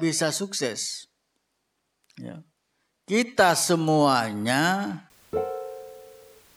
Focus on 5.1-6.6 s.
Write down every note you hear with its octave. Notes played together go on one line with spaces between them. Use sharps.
A4 A#4 C5 F#5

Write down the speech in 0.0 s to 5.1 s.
bisa sukses. Ya. Kita semuanya